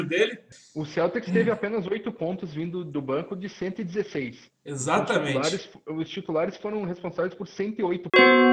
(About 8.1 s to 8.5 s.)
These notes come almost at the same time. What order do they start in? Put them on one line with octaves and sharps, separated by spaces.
F#4 C5 B3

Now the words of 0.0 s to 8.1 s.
dele. O Celtics teve apenas 8 pontos vindo do banco de 116. Exatamente. Os titulares, os titulares foram responsáveis por 108